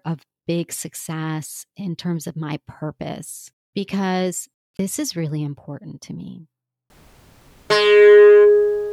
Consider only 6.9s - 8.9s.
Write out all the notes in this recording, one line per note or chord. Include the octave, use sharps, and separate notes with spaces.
G#3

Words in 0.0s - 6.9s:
of big success in terms of my purpose because this is really important to me.